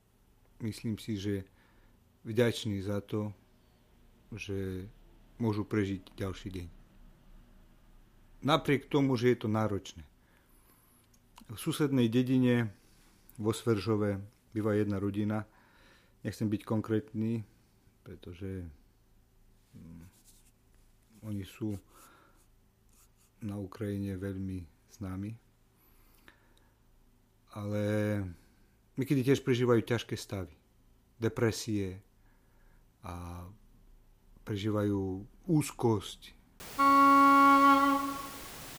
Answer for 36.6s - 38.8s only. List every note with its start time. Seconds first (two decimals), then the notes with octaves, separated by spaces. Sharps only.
36.79 C#4